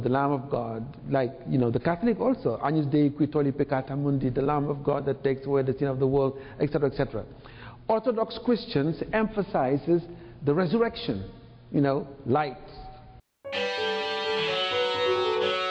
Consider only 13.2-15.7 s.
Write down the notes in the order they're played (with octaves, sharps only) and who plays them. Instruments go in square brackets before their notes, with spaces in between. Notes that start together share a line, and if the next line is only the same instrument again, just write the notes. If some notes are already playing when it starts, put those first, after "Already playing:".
[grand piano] C#5
[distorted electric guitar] G3 [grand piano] B4
[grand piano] A4
A4
A4
[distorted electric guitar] E3
[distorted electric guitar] F#3 [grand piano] C#5
[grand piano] B4
B4
F#4
G4
A4
B4
[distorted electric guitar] F#3 [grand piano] C#5